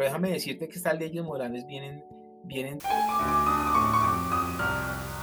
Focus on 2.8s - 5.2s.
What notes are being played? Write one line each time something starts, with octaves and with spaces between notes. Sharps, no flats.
G5
A3 G#5
D6
D2
D6
D4 D#6
D#6
D6
A2 C#6
C#6
F2 D6
F2 D#6
C2 F6
C2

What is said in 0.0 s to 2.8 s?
déjame decirte que estas leyes morales vienen, vienen